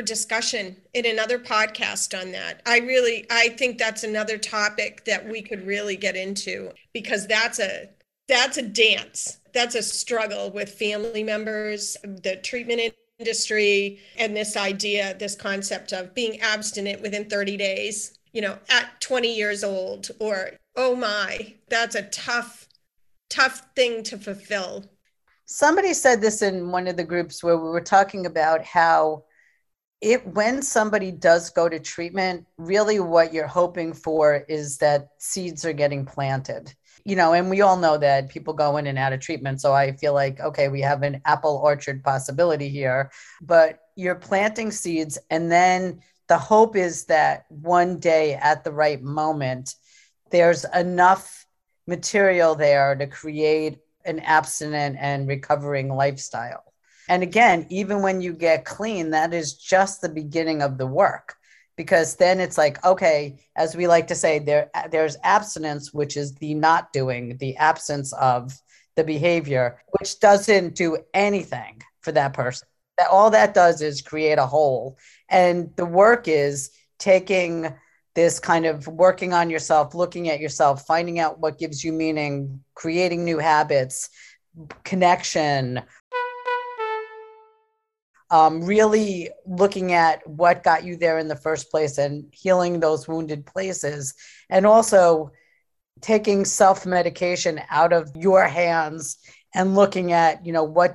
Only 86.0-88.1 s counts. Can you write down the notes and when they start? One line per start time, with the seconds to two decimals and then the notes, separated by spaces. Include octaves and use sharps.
86.13 B4
86.46 B4
86.79 A4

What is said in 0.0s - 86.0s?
discussion in another podcast on that. I really i think that's another topic that we could really get into because that's a that's a dance. That's a struggle with family members the treatment industry and this idea, this concept of being abstinent within 30 days, you know, at 20 years old, or oh my, that's a tough, tough thing to fulfill. Somebody said this in one of the groups where we were talking about how it when somebody does go to treatment, really what you're hoping for is that seeds are getting planted you know, and we all know that people go in and out of treatment. So I feel like, okay, we have an apple orchard possibility here, but you're planting seeds. And then the hope is that one day at the right moment, there's enough material there to create an abstinent and recovering lifestyle. And again, even when you get clean, that is just the beginning of the work. Because then it's like okay as we like to say there there's abstinence which is the not doing the absence of the behavior which doesn't do anything for that person. That all that does is create a hole. And the work is taking this kind of working on yourself looking at yourself finding out what gives you meaning creating new habits connection